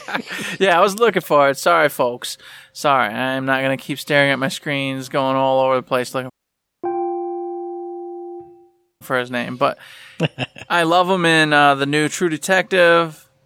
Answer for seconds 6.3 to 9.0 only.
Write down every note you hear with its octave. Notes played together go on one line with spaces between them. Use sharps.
F4 G5